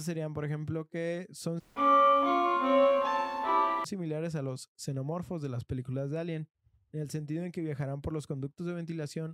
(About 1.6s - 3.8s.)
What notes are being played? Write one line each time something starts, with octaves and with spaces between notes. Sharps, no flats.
C#4 D6
F4 C#6
C4 C#5
A5
E4 G4